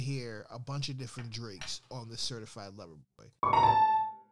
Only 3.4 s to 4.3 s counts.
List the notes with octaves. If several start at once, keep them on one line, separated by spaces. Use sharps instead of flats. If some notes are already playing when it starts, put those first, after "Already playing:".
C#6
A#5
A5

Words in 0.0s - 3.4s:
hear a bunch of different Drakes on the Certified Lover Boy.